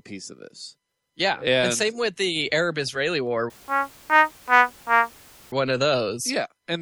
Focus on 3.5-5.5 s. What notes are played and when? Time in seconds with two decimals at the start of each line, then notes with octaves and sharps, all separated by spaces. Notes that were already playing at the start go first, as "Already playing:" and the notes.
3.70 C#4
4.10 D#4
4.50 B3
4.89 A#3